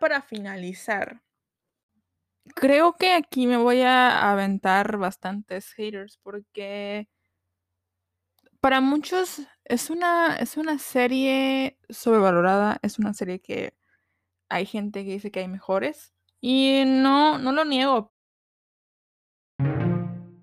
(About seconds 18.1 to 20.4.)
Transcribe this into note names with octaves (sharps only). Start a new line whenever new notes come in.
C#3
D#3
D3
A#2
F3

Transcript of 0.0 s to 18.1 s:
para finalizar, creo que aquí me voy a aventar bastantes haters porque para muchos es una, es una serie sobrevalorada, es una serie que hay gente que dice que hay mejores y no, no lo niego,